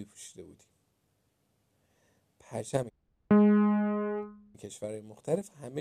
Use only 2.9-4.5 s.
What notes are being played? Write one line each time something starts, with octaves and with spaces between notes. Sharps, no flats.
G#3